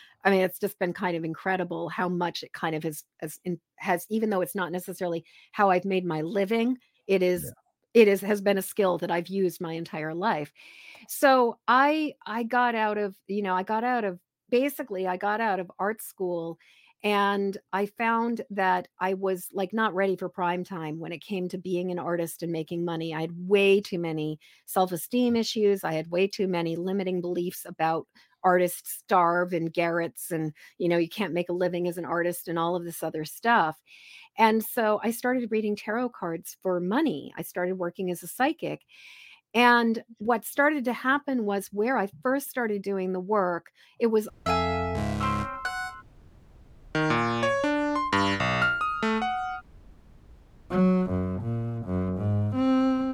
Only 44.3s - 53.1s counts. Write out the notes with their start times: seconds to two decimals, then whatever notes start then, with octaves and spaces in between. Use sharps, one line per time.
44.46 F2 A4 E5 F5 G#5
44.95 C#2 G#2
45.20 C4 C#4 C6 E6
45.65 F#5 F#6
46.95 D#3
47.10 A#2
47.43 C#5
47.64 D4
47.96 C6
48.13 G2
48.40 B1
48.62 F6
48.81 D#6
49.03 A3
49.22 F#5
50.71 F#3
51.10 F#2
51.42 A#2
51.86 F#2
52.18 G#2
52.55 C4